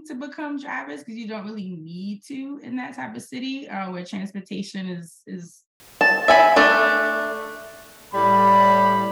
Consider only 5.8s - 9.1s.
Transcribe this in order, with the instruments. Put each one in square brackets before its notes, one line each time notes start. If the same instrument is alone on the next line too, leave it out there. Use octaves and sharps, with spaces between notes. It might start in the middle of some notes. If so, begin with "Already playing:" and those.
[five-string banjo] A5
E5 G#5 B5
A3 D4
[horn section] A2 G3 B5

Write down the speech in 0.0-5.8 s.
to become drivers because you don't really need to in that type of city uh, where transportation is is